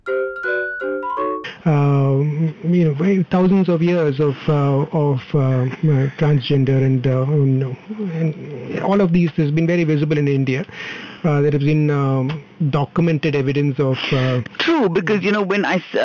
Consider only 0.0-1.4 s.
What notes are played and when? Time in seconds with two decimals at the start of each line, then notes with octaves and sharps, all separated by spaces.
0.06 G4 C5 F6
0.36 F6
0.43 F#4 B4 D5 F#6
0.80 D4 G4 C5 F6
1.03 B5
1.10 C6
1.17 D#4 F#4 A4 C#5 C#6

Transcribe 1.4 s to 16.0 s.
um, you know, thousands of years of of transgender and, and all of these has been very visible in India. There has been um, documented evidence of. True, because you know when I